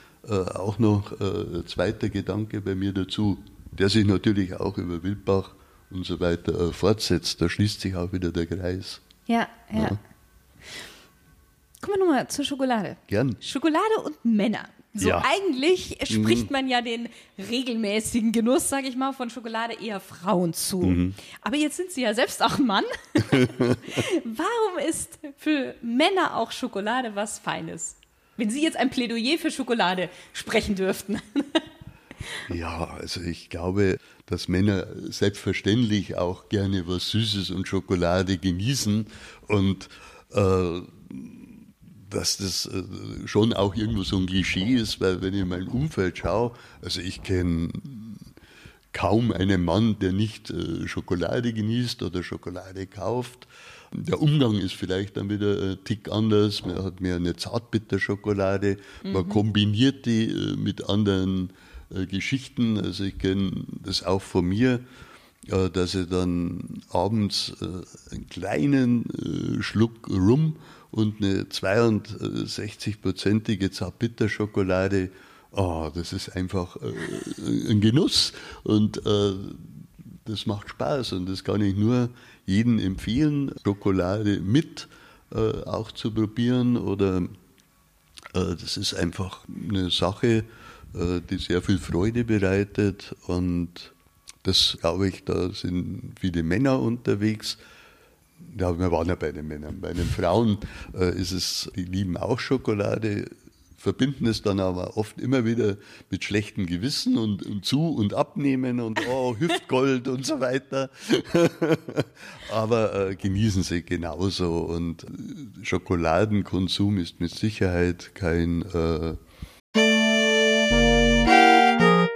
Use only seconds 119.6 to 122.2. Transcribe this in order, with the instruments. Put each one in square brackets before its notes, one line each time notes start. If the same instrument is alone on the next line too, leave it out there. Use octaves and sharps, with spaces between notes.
[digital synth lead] A3 [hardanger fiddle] D5
[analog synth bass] F#1 [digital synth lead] A#3
[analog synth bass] E4 [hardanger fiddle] G4 F5 [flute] F#5
[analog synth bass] F3 [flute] G#4 [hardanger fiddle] A#4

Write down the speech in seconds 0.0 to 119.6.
auch noch ein zweiter Gedanke bei mir dazu, der sich natürlich auch über Wildbach und so weiter fortsetzt. Da schließt sich auch wieder der Kreis. ja. ja. ja. Kommen wir nochmal zur Schokolade. Gern. Schokolade und Männer. So ja. eigentlich spricht mhm. man ja den regelmäßigen Genuss, sage ich mal, von Schokolade eher Frauen zu. Mhm. Aber jetzt sind Sie ja selbst auch ein Mann. Warum ist für Männer auch Schokolade was Feines? Wenn Sie jetzt ein Plädoyer für Schokolade sprechen dürften. ja, also ich glaube, dass Männer selbstverständlich auch gerne was Süßes und Schokolade genießen und äh, dass das äh, schon auch irgendwo so ein Klischee ist, weil wenn ich in mein Umfeld schaue, also ich kenne kaum einen Mann, der nicht äh, Schokolade genießt oder Schokolade kauft. Der Umgang ist vielleicht dann wieder ein Tick anders. Man hat mehr eine Zartbitterschokolade. Mhm. Man kombiniert die äh, mit anderen Geschichten. Also ich kenne das auch von mir, dass ich dann abends einen kleinen Schluck Rum und eine 62-prozentige Zartbitterschokolade, oh, das ist einfach äh, ein Genuss. Und äh, das macht Spaß. Und das kann ich nur jedem empfehlen, Schokolade mit äh, auch zu probieren. Oder äh, das ist einfach eine Sache, äh, die sehr viel Freude bereitet. Und das glaube ich, da sind viele Männer unterwegs, ja, wir waren ja bei den Männern. Bei den Frauen äh, ist es, die lieben auch Schokolade, verbinden es dann aber oft immer wieder mit schlechtem Gewissen und, und zu und abnehmen und oh, Hüftgold und so weiter. aber äh, genießen sie genauso und äh, Schokoladenkonsum ist mit Sicherheit kein äh,